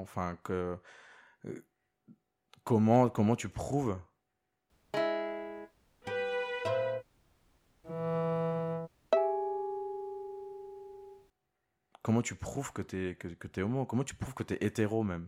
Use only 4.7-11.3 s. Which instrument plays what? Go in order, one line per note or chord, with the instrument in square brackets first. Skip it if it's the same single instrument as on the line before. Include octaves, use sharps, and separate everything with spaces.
[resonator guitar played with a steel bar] G#3 E4
[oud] G4 [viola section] B4
[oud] A#2 C5 E5
[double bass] E3
[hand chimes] G4 G#4 G#5 [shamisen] E5